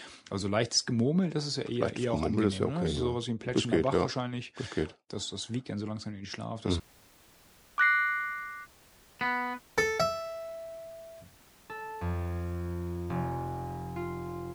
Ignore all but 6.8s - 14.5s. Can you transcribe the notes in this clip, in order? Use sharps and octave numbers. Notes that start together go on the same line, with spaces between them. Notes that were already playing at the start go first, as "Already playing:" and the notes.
D6 F#6 A#6 C7
B3
A4
E5
A4
F2
F1
F4